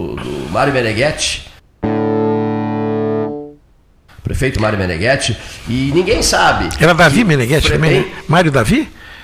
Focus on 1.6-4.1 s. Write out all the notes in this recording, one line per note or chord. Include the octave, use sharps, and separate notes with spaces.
A2 D3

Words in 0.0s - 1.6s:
do- Mário Meneghetti,